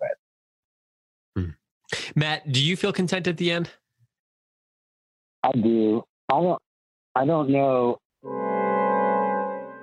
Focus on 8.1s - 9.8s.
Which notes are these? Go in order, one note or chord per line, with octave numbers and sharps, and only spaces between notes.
C3 G3 A3 C#4 B4 C5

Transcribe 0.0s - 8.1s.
it. Matt, do you feel content at the end? I do. I don't. I don't know.